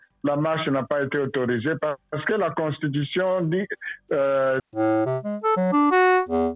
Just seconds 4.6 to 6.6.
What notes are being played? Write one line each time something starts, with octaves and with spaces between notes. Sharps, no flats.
A2
C3
G#3
A4
F#3
D4
F#4
E2